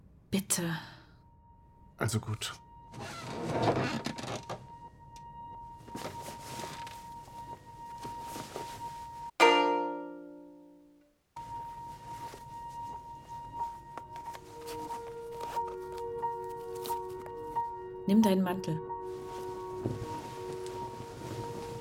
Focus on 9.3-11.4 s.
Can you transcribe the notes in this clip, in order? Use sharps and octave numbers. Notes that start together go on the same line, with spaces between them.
F3 D4 A#4